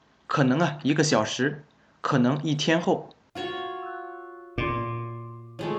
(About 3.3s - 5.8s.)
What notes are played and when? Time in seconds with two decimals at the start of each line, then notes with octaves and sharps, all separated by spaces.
3.35 F4 F#4 C#5 F5
3.83 E6 F#6
4.58 A#2 C6 D6
5.59 F3 G#3 A3 C#5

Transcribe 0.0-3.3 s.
可能啊一个小时。可能一天后，